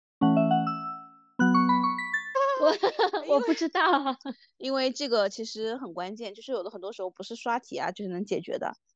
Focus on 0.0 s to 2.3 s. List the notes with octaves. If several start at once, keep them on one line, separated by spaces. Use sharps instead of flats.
E3 A3 C#4 F#5
E5
F#5
E6
F#3 B3 F#6
C#6
B5
C#6
B6
A6